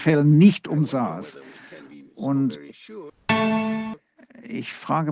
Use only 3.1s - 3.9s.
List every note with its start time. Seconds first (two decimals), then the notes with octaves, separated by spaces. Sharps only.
3.29 A3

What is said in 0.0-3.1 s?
Fällen nicht um SARS. Und